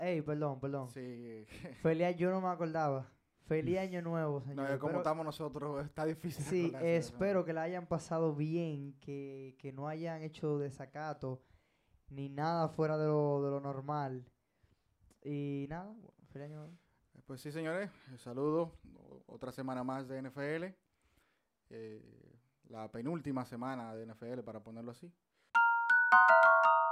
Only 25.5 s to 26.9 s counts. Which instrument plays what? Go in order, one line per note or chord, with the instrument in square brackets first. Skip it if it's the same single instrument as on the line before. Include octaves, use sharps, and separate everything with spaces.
[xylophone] A#5 F6
F#6
F#5 A#5 C6 D#6 F#6
E5 A#5 F6
C#6 F6
A#5 D#6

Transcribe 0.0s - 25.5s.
Ey, perdón, perdón. Sí, Feliz año, yo no me acordaba. Feliz año nuevo, no, señores. es como Pero- estamos nosotros, está difícil. Sí, espero que la hayan pasado bien, que, que no hayan hecho desacato ni nada fuera de lo, de lo normal. Y nada, bueno, feliz año nuevo. Pues sí, señores, eh, saludos. Otra semana más de NFL. Eh, la penúltima semana de NFL, para ponerlo así.